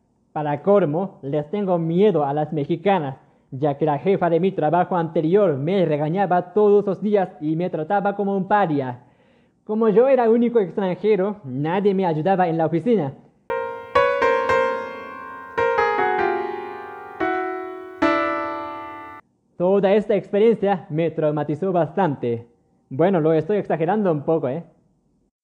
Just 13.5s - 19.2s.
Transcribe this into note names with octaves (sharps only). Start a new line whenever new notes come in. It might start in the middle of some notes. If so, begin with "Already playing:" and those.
Already playing: A#4 C5
B4 C#5
A#4 C5
A#4 C5
A#4 C5
G#4 A#4
F#4 G#4
F4 G4
E4 F#4
D4 E4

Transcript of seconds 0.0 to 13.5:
Para colmo, les tengo miedo a las mexicanas, ya que la jefa de mi trabajo anterior me regañaba todos los días y me trataba como un paria. Como yo era único extranjero, nadie me ayudaba en la oficina.